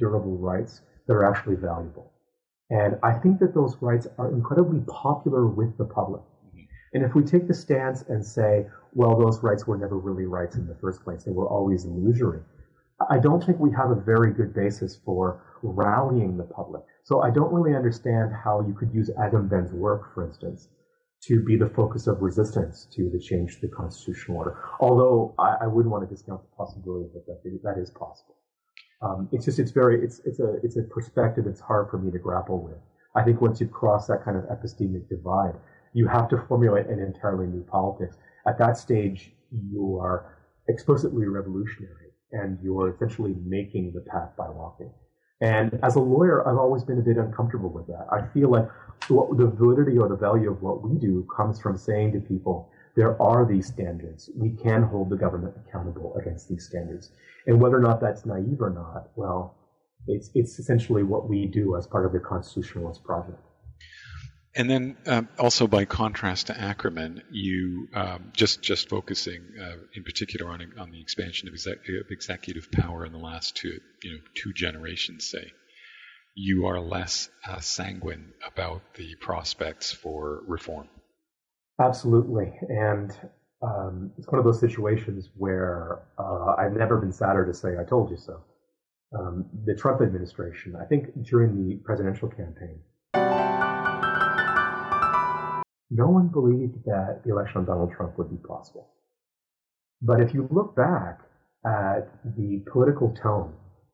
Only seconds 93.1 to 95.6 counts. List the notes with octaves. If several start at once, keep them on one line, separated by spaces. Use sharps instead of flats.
B2 G3 C4 D5 F#5
A5
E5 G5
D6 F#6
D6 F#6
E6 G6
F#6
E6 G6
F#6 A6
E6
D6 F#6
D6
E6
B5 D6